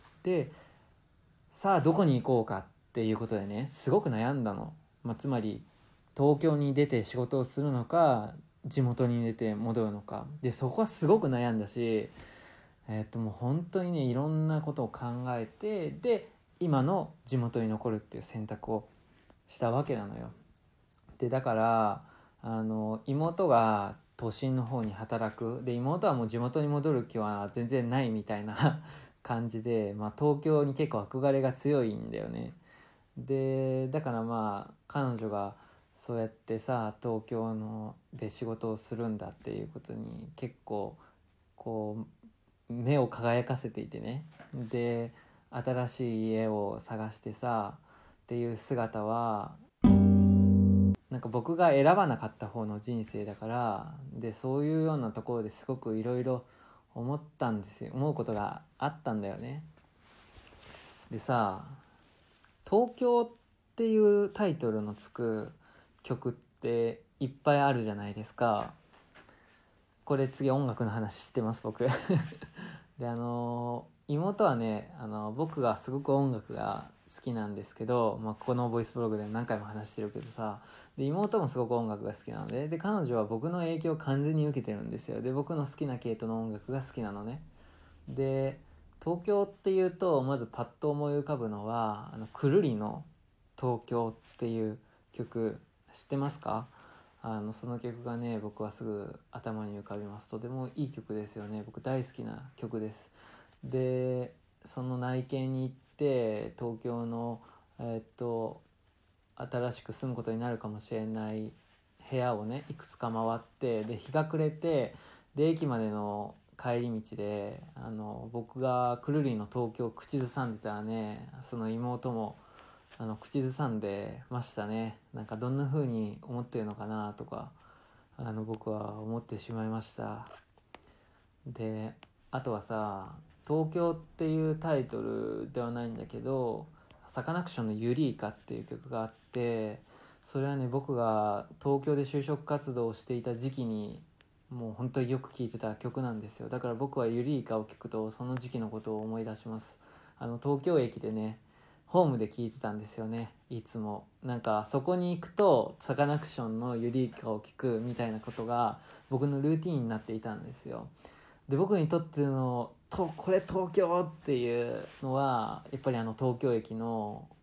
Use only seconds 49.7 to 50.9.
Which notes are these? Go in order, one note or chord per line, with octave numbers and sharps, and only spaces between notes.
F#2 G3 B3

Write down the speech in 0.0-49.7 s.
でさあどこに行こうかっていうことでねすごく悩んだの、まあ、つまり東京に出て仕事をするのか地元に出て戻るのかでそこはすごく悩んだしえっともう本当にねいろんなことを考えてで今の地元に残るっていう選択をしたわけなのよ。でだからあの妹が都心の方に働くで妹はもう地元に戻る気は全然ないみたいな感じで、まあ、東京に結構憧れが強いんだよね。でだからまあ彼女がそうやってさ東京ので仕事をするんだっていうことに結構こう目を輝かせていてねで新しい家を探してさっていう姿は